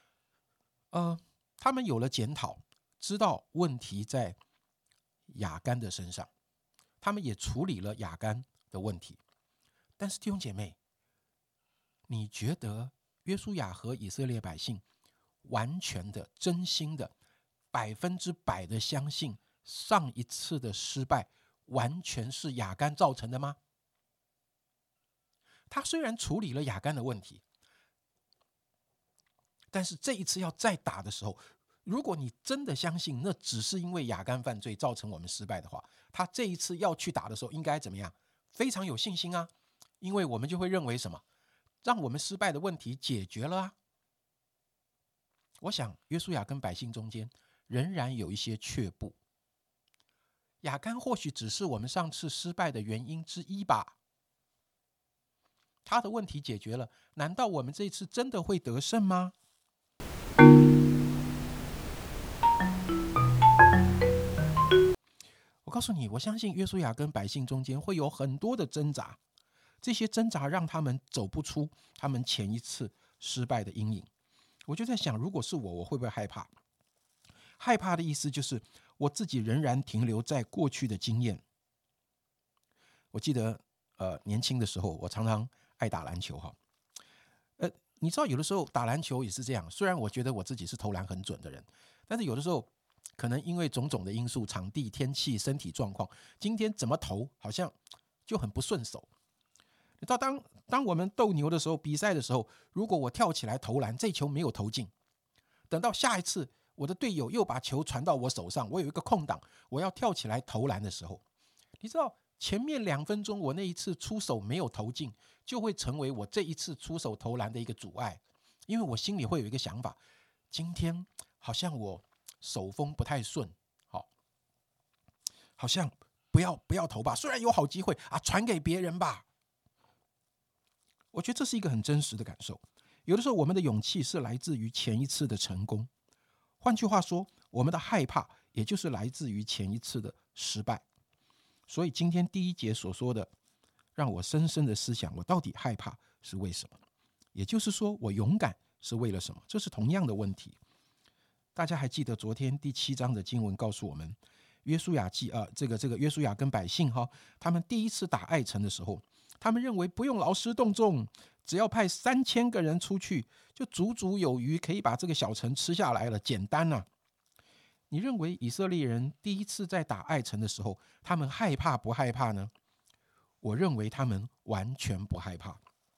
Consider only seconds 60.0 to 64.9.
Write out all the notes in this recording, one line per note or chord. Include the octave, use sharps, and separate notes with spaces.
D3 B3 D#4 F4
A#5
F#3
E4
B2
A5
F2
F#3
B4
D#3
C6
F#4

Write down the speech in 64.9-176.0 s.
我告诉你，我相信约书亚跟百姓中间会有很多的挣扎，这些挣扎让他们走不出他们前一次失败的阴影。我就在想，如果是我，我会不会害怕？害怕的意思就是我自己仍然停留在过去的经验。我记得，呃，年轻的时候，我常常爱打篮球，哈，呃，你知道，有的时候打篮球也是这样。虽然我觉得我自己是投篮很准的人，但是有的时候。可能因为种种的因素，场地、天气、身体状况，今天怎么投好像就很不顺手。你知道，当当我们斗牛的时候，比赛的时候，如果我跳起来投篮，这球没有投进，等到下一次我的队友又把球传到我手上，我有一个空档，我要跳起来投篮的时候，你知道前面两分钟我那一次出手没有投进，就会成为我这一次出手投篮的一个阻碍，因为我心里会有一个想法，今天好像我。手风不太顺，好，好像不要不要投吧。虽然有好机会啊，传给别人吧。我觉得这是一个很真实的感受。有的时候，我们的勇气是来自于前一次的成功。换句话说，我们的害怕也就是来自于前一次的失败。所以今天第一节所说的，让我深深的思想：我到底害怕是为什么？也就是说，我勇敢是为了什么？这是同样的问题。大家还记得昨天第七章的经文告诉我们，约书亚记啊，这个这个约书亚跟百姓哈，他们第一次打爱城的时候，他们认为不用劳师动众，只要派三千个人出去，就足足有余，可以把这个小城吃下来了，简单呐。你认为以色列人第一次在打爱城的时候，他们害怕不害怕呢？我认为他们完全不害怕。